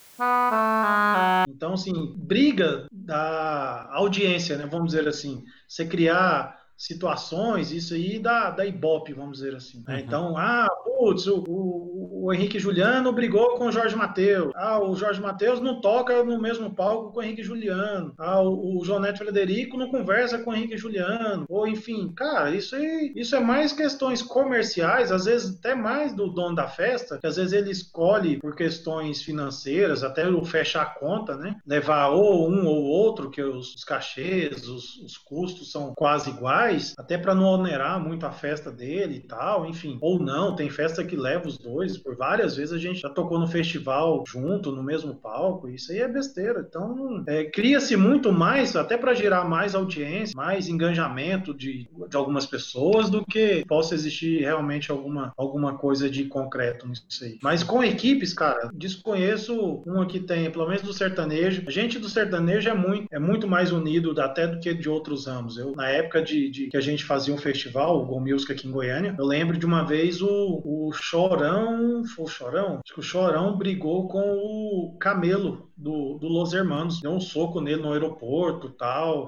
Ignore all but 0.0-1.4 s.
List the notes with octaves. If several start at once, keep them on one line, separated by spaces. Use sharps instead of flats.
B3
A3
G#3
F#3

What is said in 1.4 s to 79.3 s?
Então, assim, briga da audiência, né? Vamos dizer assim. Você criar situações, isso aí da, da Ibope, vamos dizer assim. Né? Uhum. Então, ah, putz, o, o, o, Henrique Juliano brigou com o Jorge Matheus. Ah, o Jorge Matheus não toca no mesmo palco com o Henrique Juliano. Ah, o, o Jonete Frederico não conversa com o Henrique Juliano. Ou, enfim, cara, isso aí, isso é mais questões comerciais, às vezes até mais do dono da festa, que às vezes ele escolhe por questões financeiras, até o fechar a conta, né? Levar ou um ou outro, que os, os cachês, os, os custos são quase iguais até para não onerar muito a festa dele e tal, enfim. Ou não, tem festa que leva os dois, por várias vezes a gente já tocou no festival junto, no mesmo palco, isso aí é besteira. Então, é, cria-se muito mais, até para gerar mais audiência, mais engajamento de, de algumas pessoas do que possa existir realmente alguma, alguma coisa de concreto nisso aí. Mas com equipes, cara, desconheço uma que tem, pelo menos do sertanejo. A gente do sertanejo é muito, é muito mais unido até do que de outros ramos. Eu, na época de, de, que a gente fazia um festival, o Go Music aqui em Goiânia, eu lembro de uma vez o, o Chorão, foi o Chorão? Acho que o Chorão brigou com o Camelo do, do Los Hermanos, deu um soco nele no aeroporto tal.